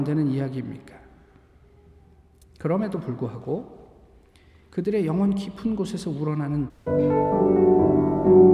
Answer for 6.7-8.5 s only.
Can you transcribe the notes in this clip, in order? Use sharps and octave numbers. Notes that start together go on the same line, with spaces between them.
G1 B4
A4
G2 F#3 G4
F#4
G1 E4
G2 F#3 F#4